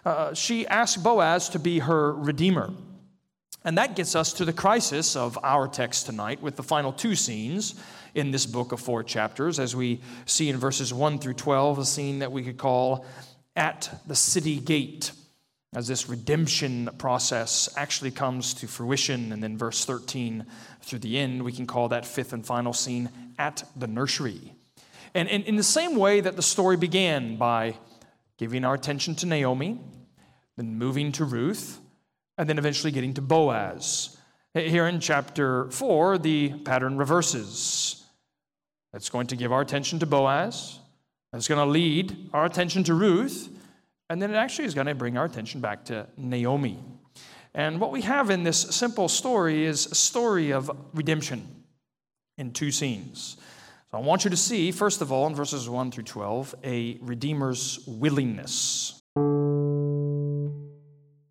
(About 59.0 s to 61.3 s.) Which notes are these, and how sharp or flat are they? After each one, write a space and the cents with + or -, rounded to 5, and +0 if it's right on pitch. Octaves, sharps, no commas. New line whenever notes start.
D3 -25